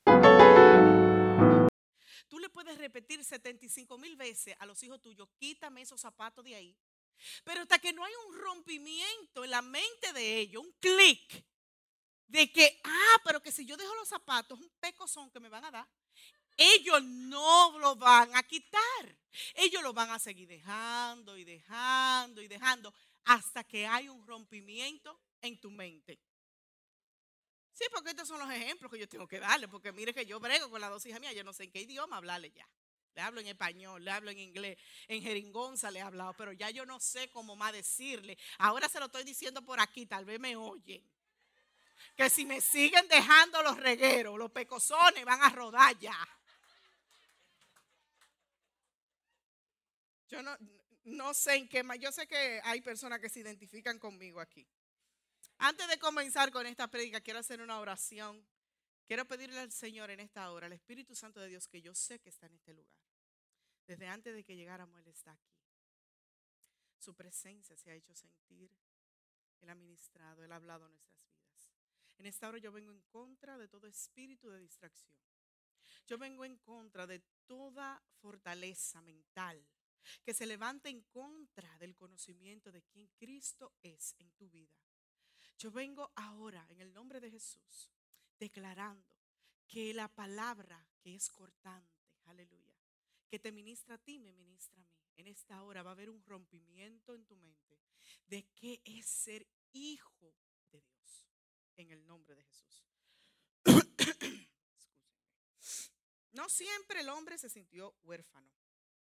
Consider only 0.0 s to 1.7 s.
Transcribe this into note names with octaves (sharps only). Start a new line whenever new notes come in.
C#2 C#3 F#3 B3 G#4 B4
A4 C#5
G#4 B4
F#4 A4
G#1 G#2 F#3
B1 A2 E3 B3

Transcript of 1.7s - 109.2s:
Tú le puedes repetir 75 mil veces a los hijos tuyos, quítame esos zapatos de ahí. Pero hasta que no hay un rompimiento en la mente de ellos, un clic, de que, ah, pero que si yo dejo los zapatos, un pecozón que me van a dar, ellos no lo van a quitar. Ellos lo van a seguir dejando y dejando y dejando hasta que hay un rompimiento en tu mente. Sí, porque estos son los ejemplos que yo tengo que darle, porque mire que yo brego con las dos hijas mías, yo no sé en qué idioma hablarle ya. Le hablo en español, le hablo en inglés, en jeringonza le he hablado, pero ya yo no sé cómo más decirle. Ahora se lo estoy diciendo por aquí, tal vez me oyen. Que si me siguen dejando los regueros, los pecosones van a rodar ya. Yo no, no sé en qué más. Yo sé que hay personas que se identifican conmigo aquí. Antes de comenzar con esta prédica, quiero hacer una oración. Quiero pedirle al Señor en esta hora, al Espíritu Santo de Dios, que yo sé que está en este lugar. Desde antes de que llegáramos, Él está aquí. Su presencia se ha hecho sentir. Él ha ministrado, Él ha hablado nuestras vidas. En esta hora yo vengo en contra de todo espíritu de distracción. Yo vengo en contra de toda fortaleza mental que se levante en contra del conocimiento de quién Cristo es en tu vida. Yo vengo ahora en el nombre de Jesús declarando que la palabra que es cortante, aleluya, que te ministra a ti, me ministra a mí. En esta hora va a haber un rompimiento en tu mente de qué es ser hijo de Dios en el nombre de Jesús. No siempre el hombre se sintió huérfano.